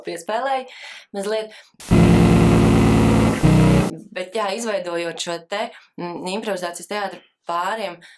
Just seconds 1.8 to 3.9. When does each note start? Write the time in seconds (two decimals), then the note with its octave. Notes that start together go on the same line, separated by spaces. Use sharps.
1.91 A1 D2 F3
3.43 B1 D#3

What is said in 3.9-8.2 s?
bet jā, izveidojot šo te improvizācijas teātru pāriem,